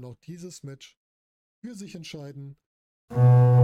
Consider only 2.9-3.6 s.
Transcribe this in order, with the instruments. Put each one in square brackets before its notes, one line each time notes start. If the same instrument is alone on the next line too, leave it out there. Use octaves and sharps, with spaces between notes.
[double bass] B2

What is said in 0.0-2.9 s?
auch dieses Match für sich entscheiden.